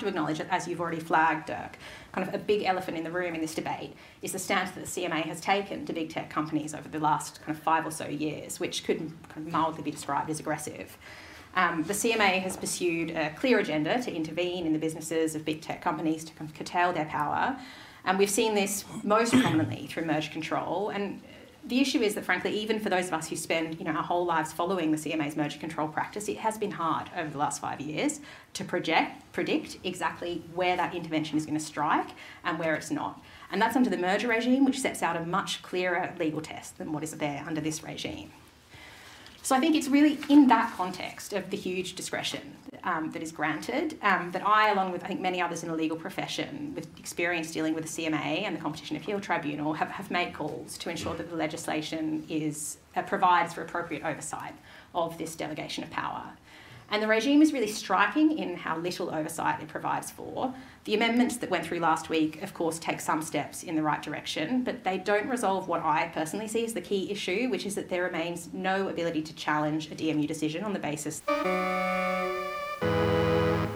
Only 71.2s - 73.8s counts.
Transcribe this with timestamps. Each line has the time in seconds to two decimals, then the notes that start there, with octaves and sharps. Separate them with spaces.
71.28 D4 D#4 D5
71.45 F#3 D5
72.82 E2 G#2 B4